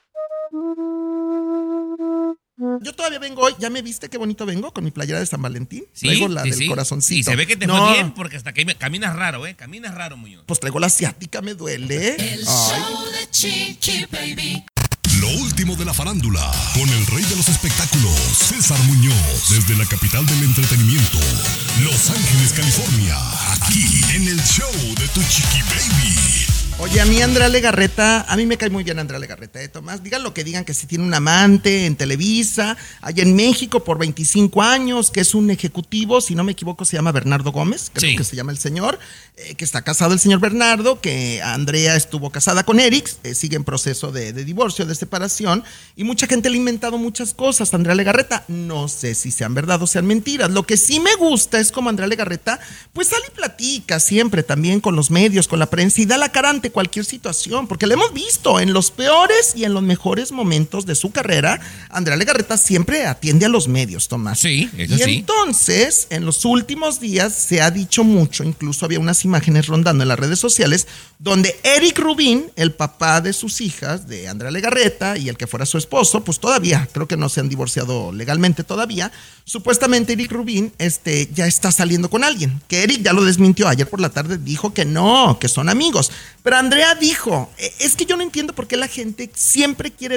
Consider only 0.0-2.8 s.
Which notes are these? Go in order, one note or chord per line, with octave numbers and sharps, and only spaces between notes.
D#5
D#5
D#4
E4
E4
E4
B3